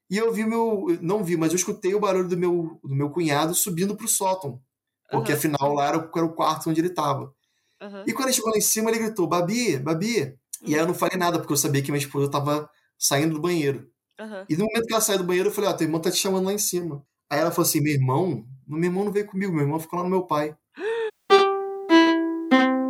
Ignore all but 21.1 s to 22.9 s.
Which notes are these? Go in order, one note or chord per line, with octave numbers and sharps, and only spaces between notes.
G4
E4
C4